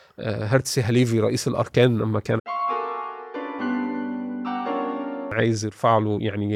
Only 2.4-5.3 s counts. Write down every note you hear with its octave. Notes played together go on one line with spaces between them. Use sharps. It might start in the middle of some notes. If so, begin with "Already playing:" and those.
E5 F5 C6 C#6
F#4 A4 A#4 G#5 D6 E6
C#4 D4 F4 B4 D5
G2 B3 D4 C6 F#6
F#5 G5 A#5 D6 E6
C#4 D4 F4 A#4 C#5 D5